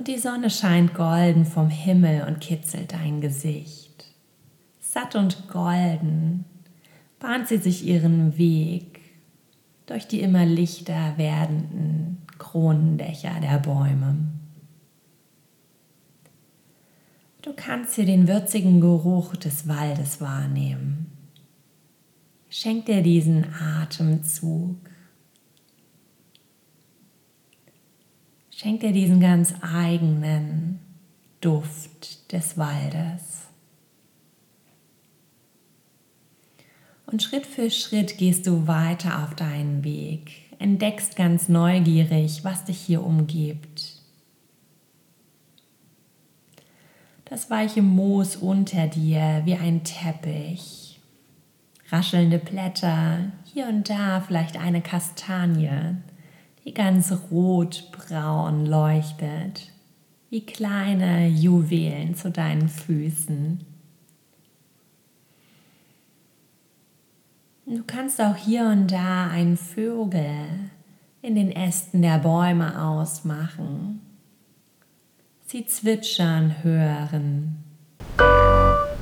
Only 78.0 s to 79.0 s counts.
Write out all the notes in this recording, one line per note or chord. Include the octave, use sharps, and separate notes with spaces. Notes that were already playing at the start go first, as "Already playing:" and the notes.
F#1 B4 D5 D6 F#6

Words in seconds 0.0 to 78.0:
Und die Sonne scheint golden vom Himmel und kitzelt dein Gesicht. Satt und golden bahnt sie sich ihren Weg durch die immer lichter werdenden Kronendächer der Bäume. Du kannst hier den würzigen Geruch des Waldes wahrnehmen. Schenk dir diesen Atemzug. Schenk dir diesen ganz eigenen Duft des Waldes. Und Schritt für Schritt gehst du weiter auf deinen Weg, entdeckst ganz neugierig, was dich hier umgibt. Das weiche Moos unter dir wie ein Teppich, raschelnde Blätter, hier und da vielleicht eine Kastanie, die ganz rotbraun leuchtet, wie kleine Juwelen zu deinen Füßen. Du kannst auch hier und da einen Vögel in den Ästen der Bäume ausmachen. Sie zwitschern hören,